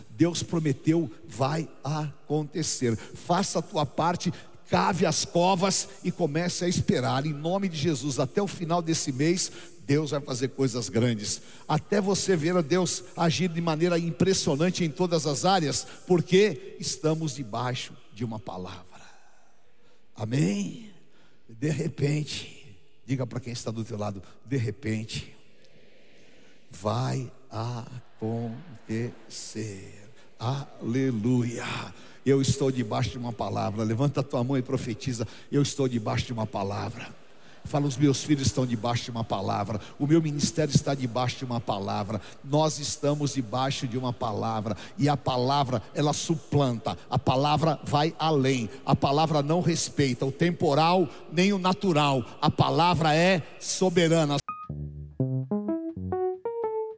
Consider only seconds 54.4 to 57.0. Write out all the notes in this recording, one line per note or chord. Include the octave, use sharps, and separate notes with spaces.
D#6
D2
C3
G#3
E4
F#2
F#4
A#4
A4